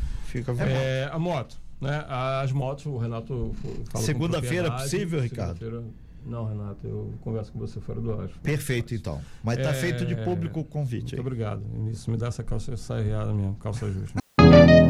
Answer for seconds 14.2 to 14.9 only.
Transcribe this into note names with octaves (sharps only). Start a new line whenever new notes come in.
E1 E2 C#3 G#4
D5
D#5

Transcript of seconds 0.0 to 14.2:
Fica é, a moto, né? As motos, o Renato falou Segunda-feira é possível, Ricardo? Segunda-feira não, Renato, eu converso com você fora do ar. Perfeito, então. Mas está é... feito de público o convite. Muito aí. obrigado. Isso me dá essa calça sarreada mesmo, calça justa.